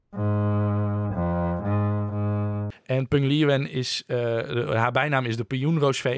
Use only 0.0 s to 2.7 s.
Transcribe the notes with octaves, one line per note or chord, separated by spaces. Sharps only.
G#2
F2
G#2
G#2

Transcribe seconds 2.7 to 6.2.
En Peng Liyuan is, eh, de- haar bijnaam is de Pioenroosvee.